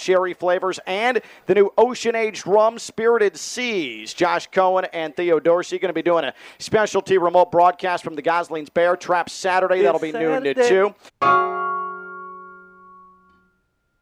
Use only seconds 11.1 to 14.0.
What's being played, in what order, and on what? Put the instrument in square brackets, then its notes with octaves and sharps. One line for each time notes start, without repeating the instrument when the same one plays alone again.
[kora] F#3 G#4 [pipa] C#5 D#5 F5 [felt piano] C#6 F6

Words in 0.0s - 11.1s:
cherry flavors, and the new ocean aged rum, Spirited Seas. Josh Cohen and Theo Dorsey going to be doing a specialty remote broadcast from the Gosling's Bear Trap Saturday. That'll be noon to 2.